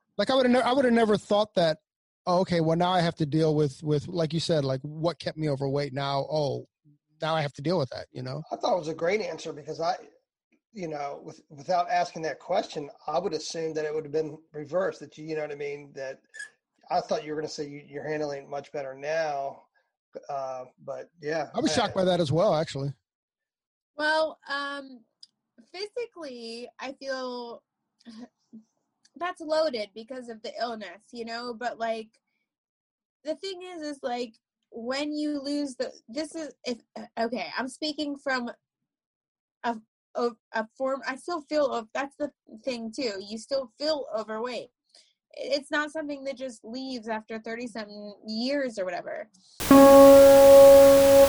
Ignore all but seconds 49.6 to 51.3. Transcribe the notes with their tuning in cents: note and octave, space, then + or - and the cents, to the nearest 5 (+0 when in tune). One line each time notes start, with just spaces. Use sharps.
C#4 -10